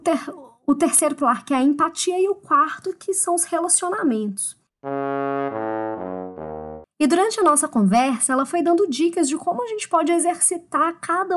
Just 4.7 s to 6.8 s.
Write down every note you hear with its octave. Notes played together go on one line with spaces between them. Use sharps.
C#3
A2
F#2
D#2